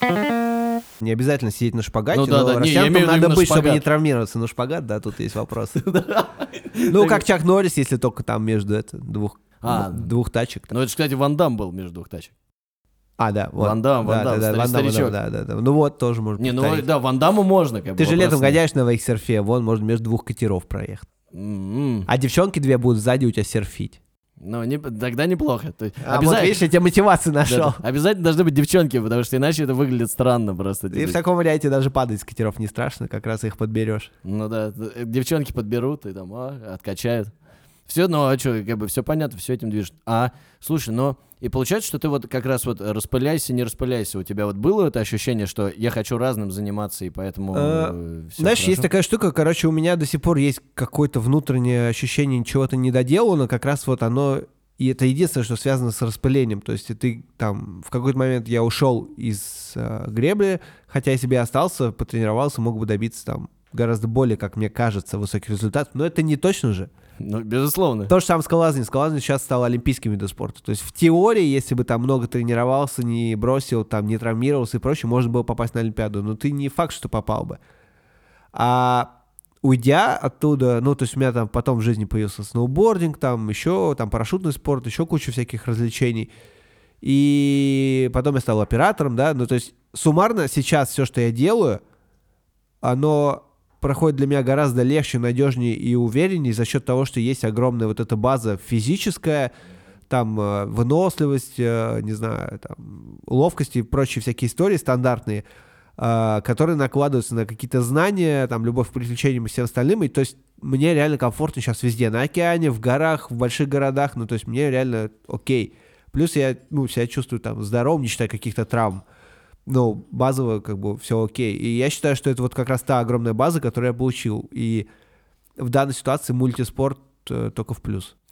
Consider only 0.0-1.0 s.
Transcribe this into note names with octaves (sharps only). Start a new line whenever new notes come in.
B3
F3
G#3
D4
A#3